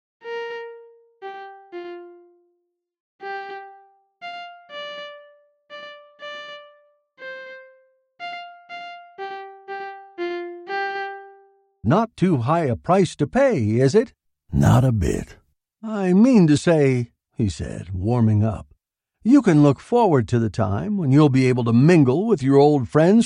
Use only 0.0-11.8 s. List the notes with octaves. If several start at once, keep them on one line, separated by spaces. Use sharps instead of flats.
A#4
G4
F4
G4
F5
D5
D5
D5
C5
F5
F5
G4
G4
F4
G4